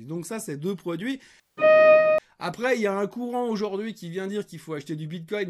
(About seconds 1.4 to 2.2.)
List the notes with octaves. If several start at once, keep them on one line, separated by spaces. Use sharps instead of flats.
D#5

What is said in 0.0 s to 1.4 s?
Donc ça, c'est deux produits.